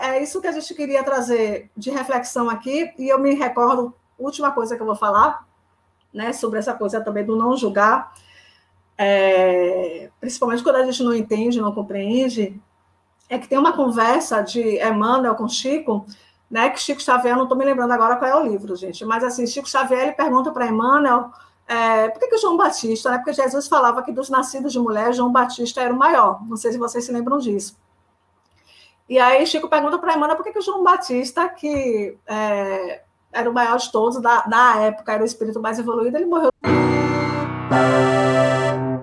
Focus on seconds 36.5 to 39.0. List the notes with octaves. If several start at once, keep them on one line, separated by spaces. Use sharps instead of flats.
F#2 B2 D#3 D4 C7
C3 C4 G4 D5 E5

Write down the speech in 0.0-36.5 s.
É isso que a gente queria trazer de reflexão aqui, e eu me recordo última coisa que eu vou falar, né, sobre essa coisa também do não julgar, é, principalmente quando a gente não entende, não compreende, é que tem uma conversa de Emmanuel com Chico, né, que Chico Xavier, não estou me lembrando agora qual é o livro, gente, mas assim, Chico Xavier, ele pergunta para Emmanuel é, por que, que João Batista, né, porque Jesus falava que dos nascidos de mulher, João Batista era o maior, não sei se vocês se lembram disso. E aí Chico pergunta para Emmanuel por que, que João Batista, que é, era o maior de todos da, da época, era o espírito mais evoluído, ele morreu